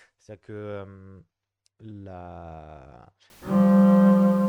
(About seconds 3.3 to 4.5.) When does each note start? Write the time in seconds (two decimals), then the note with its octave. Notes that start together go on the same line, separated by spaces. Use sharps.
3.43 F3 G3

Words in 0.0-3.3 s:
C'est-à-dire que la,